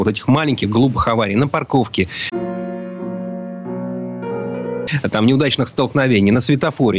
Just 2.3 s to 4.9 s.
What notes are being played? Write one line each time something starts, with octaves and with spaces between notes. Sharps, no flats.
A#2 F#3 F4
A#2 F#3
B2 F#3
A#4
B2 F#3 G#4
B4
A#4